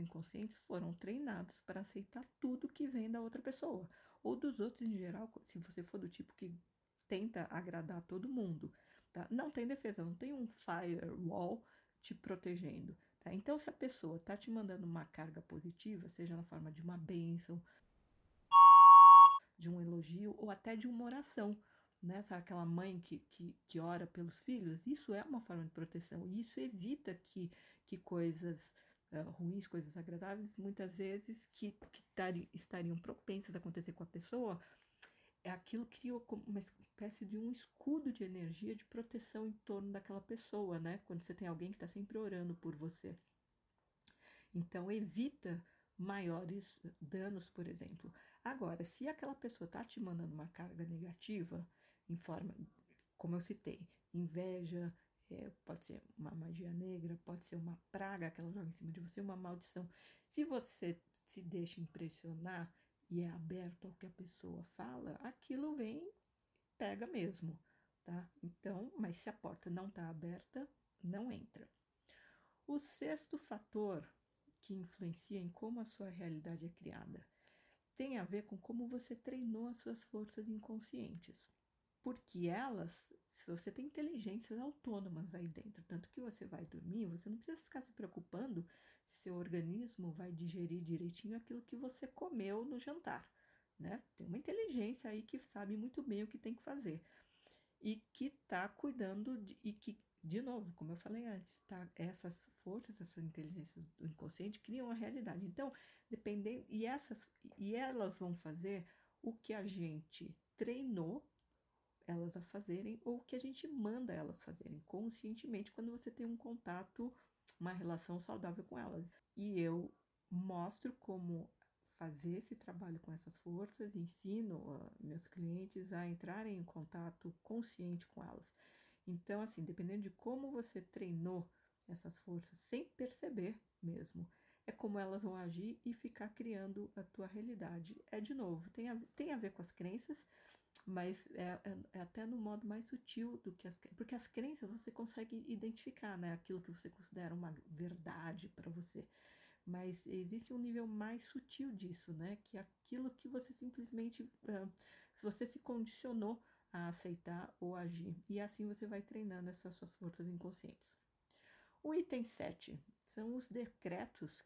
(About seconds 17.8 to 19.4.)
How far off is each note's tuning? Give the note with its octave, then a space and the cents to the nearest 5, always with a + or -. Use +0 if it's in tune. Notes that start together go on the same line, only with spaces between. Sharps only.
A#5 +0 C#6 +0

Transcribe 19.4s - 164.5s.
de um elogio ou até de uma oração, né? Sabe aquela mãe que, que, que ora pelos filhos? Isso é uma forma de proteção e isso evita que, que coisas uh, ruins, coisas agradáveis, muitas vezes que, que tari, estariam propensas a acontecer com a pessoa, é aquilo criou uma espécie de um escudo de energia de proteção em torno daquela pessoa, né? Quando você tem alguém que está sempre orando por você. Então, evita maiores danos, por exemplo. Agora, se aquela pessoa está te mandando uma carga negativa, em forma, como eu citei, inveja, é, pode ser uma magia negra, pode ser uma praga que ela joga em cima de você, uma maldição. Se você se deixa impressionar e é aberto ao que a pessoa fala, aquilo vem, pega mesmo, tá? Então, mas se a porta não está aberta, não entra. O sexto fator que influencia em como a sua realidade é criada tem a ver com como você treinou as suas forças inconscientes. Porque elas, se você tem inteligências autônomas aí dentro, tanto que você vai dormir, você não precisa ficar se preocupando se seu organismo vai digerir direitinho aquilo que você comeu no jantar, né? Tem uma inteligência aí que sabe muito bem o que tem que fazer e que está cuidando de, e que, de novo, como eu falei antes, tá? Essas forças, essas inteligências do inconsciente criam a realidade. Então, dependendo e essas e elas vão fazer o que a gente treinou elas a fazerem ou o que a gente manda elas fazerem conscientemente quando você tem um contato uma relação saudável com elas. E eu mostro como fazer esse trabalho com essas forças, ensino uh, meus clientes a entrarem em contato consciente com elas. Então, assim, dependendo de como você treinou essas forças sem perceber mesmo, é como elas vão agir e ficar criando a tua realidade. É de novo, tem a, tem a ver com as crenças, mas é, é, é, até no modo mais sutil do que as porque as crenças você consegue identificar, né, aquilo que você considera uma verdade para você. Mas existe um nível mais sutil disso, né, que é aquilo que você simplesmente uh, você se condicionou a aceitar ou agir. E assim você vai treinando essas suas forças inconscientes. O item 7 são os decretos